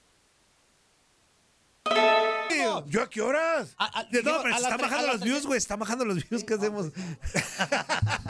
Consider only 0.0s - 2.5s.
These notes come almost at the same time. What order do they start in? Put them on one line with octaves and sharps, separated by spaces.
D#5 E5 A4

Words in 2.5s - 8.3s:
Dijimos. ¿Yo a qué horas? A- a- No, dijimos, pero se están bajando los views, güey. Están bajando los views. ¿Qué hacemos?